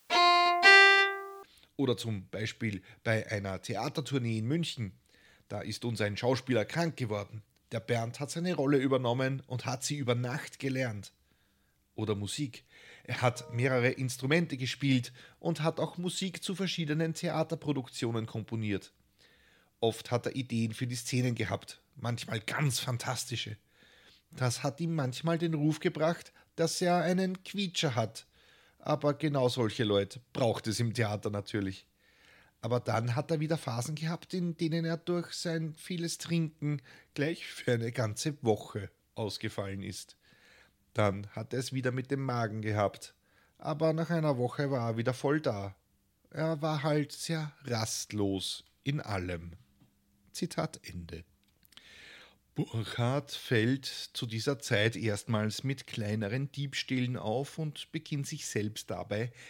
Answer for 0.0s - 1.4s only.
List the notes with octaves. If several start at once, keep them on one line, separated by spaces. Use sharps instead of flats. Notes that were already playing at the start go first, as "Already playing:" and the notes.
F4
G4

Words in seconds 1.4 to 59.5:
Oder zum Beispiel bei einer Theatertournee in München. Da ist uns ein Schauspieler krank geworden. Der Bernd hat seine Rolle übernommen und hat sie über Nacht gelernt. oder Musik. Er hat mehrere Instrumente gespielt und hat auch Musik zu verschiedenen Theaterproduktionen komponiert. Oft hat er Ideen für die Szenen gehabt, manchmal ganz fantastische. Das hat ihm manchmal den Ruf gebracht, dass er einen Quietscher hat. Aber genau solche Leute braucht es im Theater natürlich. Aber dann hat er wieder Phasen gehabt, in denen er durch sein vieles Trinken gleich für eine ganze Woche ausgefallen ist. Dann hat er es wieder mit dem Magen gehabt. Aber nach einer Woche war er wieder voll da. Er war halt sehr rastlos in allem. Zitat Ende. Burkhard fällt zu dieser Zeit erstmals mit kleineren Diebstählen auf und beginnt sich selbst dabei